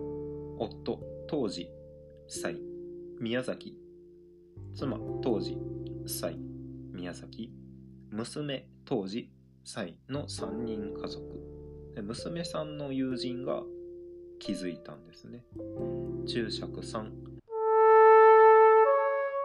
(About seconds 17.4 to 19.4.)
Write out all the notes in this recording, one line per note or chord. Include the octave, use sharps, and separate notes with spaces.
A4
C#5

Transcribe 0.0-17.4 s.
夫当時妻。宮崎妻当時妻。宮崎娘当時 妻の3人家族。娘さんの友人が気づいたんですね。注釈3